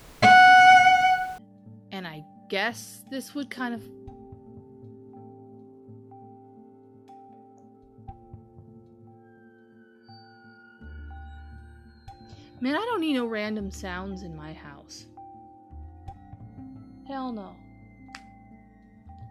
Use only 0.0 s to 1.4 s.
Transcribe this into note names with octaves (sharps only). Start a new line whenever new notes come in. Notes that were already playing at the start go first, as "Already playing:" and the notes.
F#5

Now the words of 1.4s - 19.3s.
And I guess this would kind of Man, I don't need no random sounds in my house. Hell no.